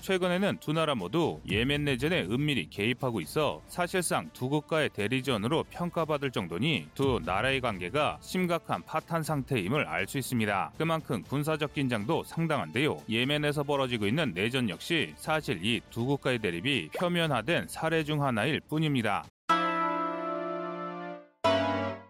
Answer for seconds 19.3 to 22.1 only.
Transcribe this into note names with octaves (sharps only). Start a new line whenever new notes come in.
F3 D4 E4 E6
G2 A#3 C#4 B4 E5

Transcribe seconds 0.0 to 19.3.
최근에는 두 나라 모두 예멘 내전에 은밀히 개입하고 있어 사실상 두 국가의 대리전으로 평가받을 정도니 두 나라의 관계가 심각한 파탄 상태임을 알 수 있습니다. 그만큼 군사적 긴장도 상당한데요. 예멘에서 벌어지고 있는 내전 역시 사실 이 두 국가의 대립이 표면화된 사례 중 하나일 뿐입니다.